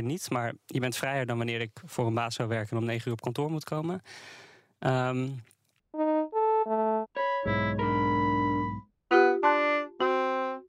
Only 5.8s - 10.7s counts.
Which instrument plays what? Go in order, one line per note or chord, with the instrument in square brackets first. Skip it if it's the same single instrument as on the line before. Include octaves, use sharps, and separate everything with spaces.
[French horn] D#4
A4
A3
[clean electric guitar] C#5 [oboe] B5
[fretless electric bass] B1 G#2 G#3 [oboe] E4
[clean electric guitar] D4 A#4 [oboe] B5
[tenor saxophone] B3 [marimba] F4 G4
[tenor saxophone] D4 [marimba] A5 C6 F#6
[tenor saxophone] C4 [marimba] F#4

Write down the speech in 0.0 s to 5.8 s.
niet. Maar je bent vrijer dan wanneer ik voor een baas zou werken en om negen uur op kantoor moet komen. Um,